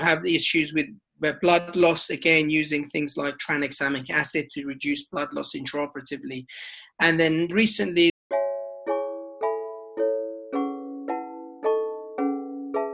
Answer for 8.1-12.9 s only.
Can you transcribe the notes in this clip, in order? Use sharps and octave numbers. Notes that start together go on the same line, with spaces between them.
F#4 C#5 E5 G#5
E4 G#4 C#5 G#5 C#6
A4 E5 G#5 B5
E4 A4 C#5
C#4 G#4 B4 F#5 C#6
E4 B4 F#5 A5
D#4 A4 D#5 A5 C#6
C#4 G#4 B4 F#5
G#4 B4 E5 A5